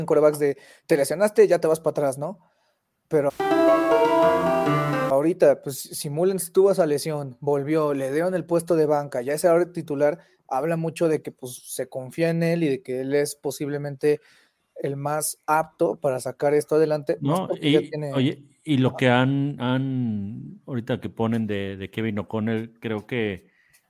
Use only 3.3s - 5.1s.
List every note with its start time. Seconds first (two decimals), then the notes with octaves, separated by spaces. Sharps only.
3.40 G4
3.51 E4
3.68 C#5
3.91 A#4
4.05 E4
4.22 F2
4.46 G4
4.66 D3
4.93 C4